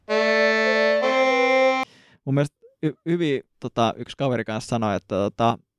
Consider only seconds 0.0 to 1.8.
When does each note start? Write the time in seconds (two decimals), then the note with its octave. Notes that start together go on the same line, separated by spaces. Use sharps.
0.09 A3 D5
0.56 D5
0.65 C5
0.74 D5
1.02 A3 C4 C5
1.25 C5
1.30 B4
1.49 C5